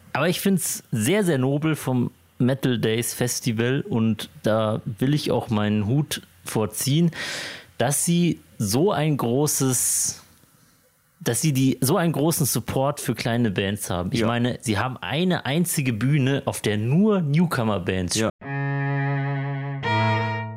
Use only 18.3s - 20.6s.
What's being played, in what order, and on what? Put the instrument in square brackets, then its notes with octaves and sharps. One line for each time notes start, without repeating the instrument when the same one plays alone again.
[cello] C#3
A2 A#4